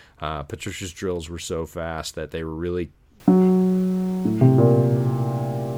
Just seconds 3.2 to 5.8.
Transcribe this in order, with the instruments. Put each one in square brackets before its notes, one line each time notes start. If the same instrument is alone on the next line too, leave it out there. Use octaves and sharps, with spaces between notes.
[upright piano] F#3
A2
C3
A#2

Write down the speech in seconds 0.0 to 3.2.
Uh, Patricia's drills were so fast that they were really